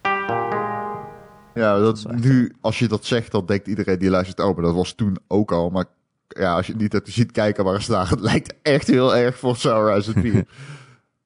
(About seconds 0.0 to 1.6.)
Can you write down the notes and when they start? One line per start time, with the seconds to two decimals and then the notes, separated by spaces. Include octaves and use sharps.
0.05 G3 G4
0.29 A#2
0.52 G#3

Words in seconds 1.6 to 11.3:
Ja, dat, nu, als je dat zegt, dan denkt iedereen die luistert, oh, maar dat was toen ook al. Maar ja, als je niet hebt, je ziet kijken waar ze. Het lijkt echt heel erg voor Horizon 4.